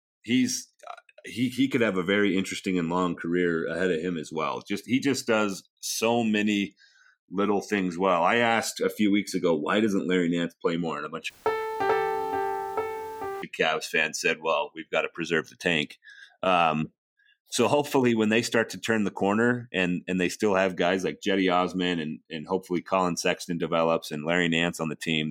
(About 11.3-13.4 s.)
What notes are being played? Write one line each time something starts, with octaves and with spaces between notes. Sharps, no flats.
A4
G4
A4
G4
A4
G4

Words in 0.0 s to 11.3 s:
he's he he could have a very interesting and long career ahead of him as well. Just he just does so many little things well. I asked a few weeks ago why doesn't Larry Nance play more, and a bunch